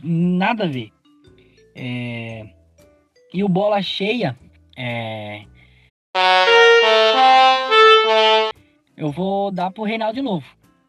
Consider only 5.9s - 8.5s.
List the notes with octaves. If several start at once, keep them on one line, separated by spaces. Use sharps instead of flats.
F#3
A#4
A3
C4
A4
A3